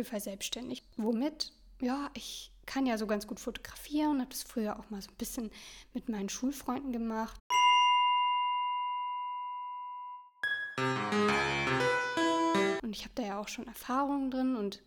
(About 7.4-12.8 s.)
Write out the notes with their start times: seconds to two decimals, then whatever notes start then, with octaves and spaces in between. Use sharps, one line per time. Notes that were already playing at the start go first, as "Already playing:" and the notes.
7.50 B5 C7 F7
10.43 G#6
10.78 C3
10.96 G#2
11.12 G#3
11.28 C#2
11.67 C3
11.80 B4
12.17 E4
12.55 G3